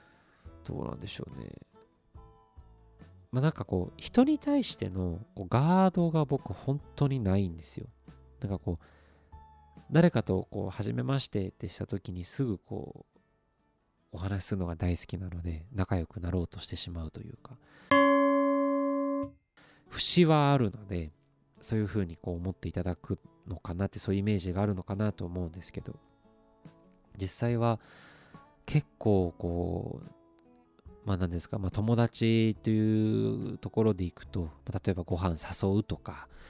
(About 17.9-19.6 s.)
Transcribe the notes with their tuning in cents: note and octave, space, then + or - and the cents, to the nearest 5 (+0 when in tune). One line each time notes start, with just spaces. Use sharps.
C#4 +0 C#5 +25 C6 -10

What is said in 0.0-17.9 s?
どうなんでしょうね。まあなんかこう、人に対してのこうガードが僕本当にないんですよ。なんかこう、誰かとこう、初めましてってした時にすぐこう、お話しするのが大好きなので、仲良くなろうとしてしまうというか、